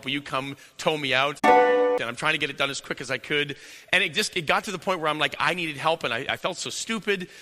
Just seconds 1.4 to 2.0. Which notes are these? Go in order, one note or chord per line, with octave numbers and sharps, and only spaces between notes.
D4 B4 F#5